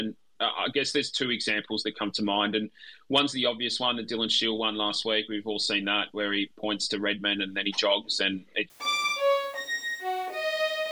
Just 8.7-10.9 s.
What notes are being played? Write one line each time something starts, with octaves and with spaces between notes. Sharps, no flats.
D6
C#5
A#6
F#4
D#5